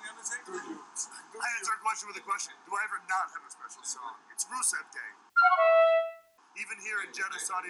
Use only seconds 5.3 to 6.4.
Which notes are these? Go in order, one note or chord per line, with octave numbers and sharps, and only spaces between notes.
F6
F#5
C#6
E5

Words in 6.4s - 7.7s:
Even here in Jeddah, Saudi